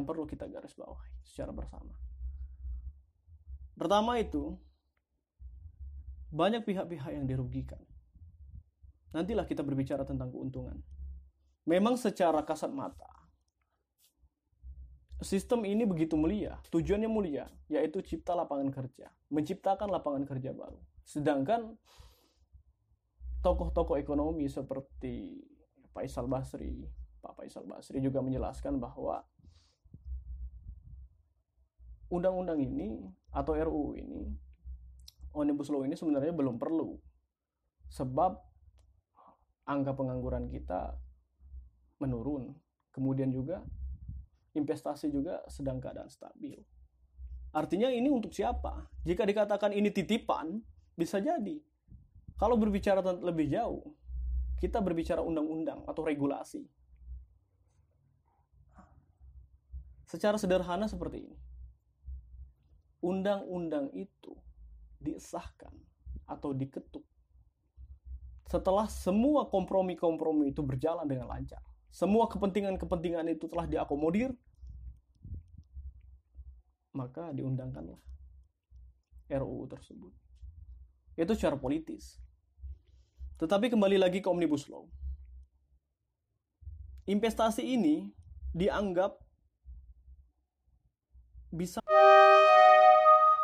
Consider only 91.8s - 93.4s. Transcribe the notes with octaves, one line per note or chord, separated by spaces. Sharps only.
G4 D#5
F#5
D#6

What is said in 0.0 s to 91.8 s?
perlu kita garis bawahi secara bersama. Pertama itu banyak pihak-pihak yang dirugikan. Nantilah kita berbicara tentang keuntungan. Memang secara kasat mata sistem ini begitu mulia, tujuannya mulia, yaitu cipta lapangan kerja, menciptakan lapangan kerja baru. Sedangkan tokoh-tokoh ekonomi seperti Faisal Basri. Pak Faisal Basri juga menjelaskan bahwa undang-undang ini atau RUU ini Omnibus Law ini sebenarnya belum perlu. Sebab angka pengangguran kita menurun. Kemudian juga investasi juga sedang keadaan stabil. Artinya ini untuk siapa? Jika dikatakan ini titipan, bisa jadi. Kalau berbicara lebih jauh, kita berbicara undang-undang atau regulasi. Secara sederhana seperti ini. Undang-undang itu disahkan atau diketuk setelah semua kompromi-kompromi itu berjalan dengan lancar. Semua kepentingan-kepentingan itu telah diakomodir, maka diundangkanlah RUU tersebut. Itu secara politis. Tetapi kembali lagi ke Omnibus Law. Investasi ini dianggap bisa